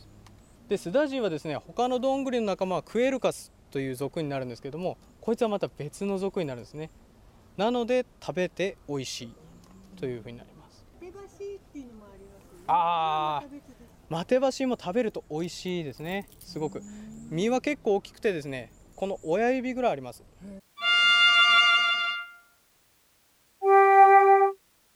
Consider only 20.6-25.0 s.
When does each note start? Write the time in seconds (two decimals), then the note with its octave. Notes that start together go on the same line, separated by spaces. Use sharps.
20.83 F5 D6
23.63 G4 G5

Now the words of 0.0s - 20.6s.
でスダジイはですね他のどんぐりの仲間はクエルカスという属になるんですけどもこいつはまた別の属になるんですね。なので食べて美味しいというふうになります。ああマテバシも食べると美味しいですね。すごく。実は結構大きくてですねこの親指ぐらいあります。